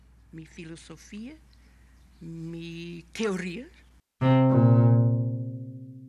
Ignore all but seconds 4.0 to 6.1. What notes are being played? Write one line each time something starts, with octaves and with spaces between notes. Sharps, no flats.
C3
A#2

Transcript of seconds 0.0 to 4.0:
mi filosofía, mi teoría,